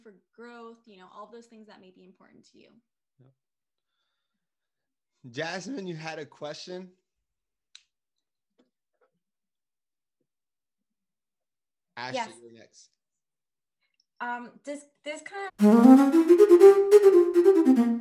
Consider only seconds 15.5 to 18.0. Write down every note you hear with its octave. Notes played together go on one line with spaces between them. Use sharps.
G#3
A#3
C4
C#4
E4
F4
G#4
F4
G4
G#4
G4
F4
F4
G4
E4
C4
A#3